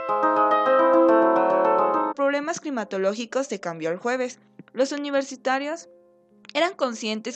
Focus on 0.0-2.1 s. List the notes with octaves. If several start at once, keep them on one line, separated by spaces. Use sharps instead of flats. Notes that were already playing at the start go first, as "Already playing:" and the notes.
Already playing: C5 E5
G#3
D#4
G#3
D#5
C4
E4
E4
A3
F#3
F#3
F#3
A4
G#3
D#4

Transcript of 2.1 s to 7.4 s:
problemas climatológicos se cambió el jueves. Los universitarios Eran conscientes